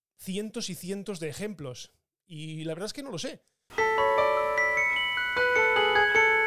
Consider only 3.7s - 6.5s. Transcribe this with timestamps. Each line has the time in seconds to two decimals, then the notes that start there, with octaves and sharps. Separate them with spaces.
3.78 A4 B6
3.98 C#5 B5
4.18 D5 D7
4.37 E6
4.58 B6
4.77 C#7
4.96 F#7
5.17 F#6
5.36 B4 F#6
5.56 A4 C#7
5.76 G#4 F#7
5.95 G#4 G#6
6.15 A4 C#7